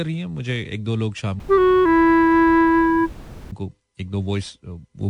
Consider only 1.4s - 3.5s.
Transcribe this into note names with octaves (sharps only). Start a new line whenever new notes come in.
G4
F#4
E4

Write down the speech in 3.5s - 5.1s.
को, एक दो वॉइस वो